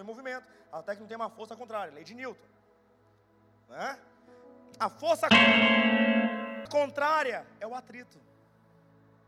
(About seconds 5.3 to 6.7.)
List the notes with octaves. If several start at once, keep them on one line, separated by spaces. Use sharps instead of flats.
A3 A#3 C#4 C5 C#5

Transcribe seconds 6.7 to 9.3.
contrária é o atrito.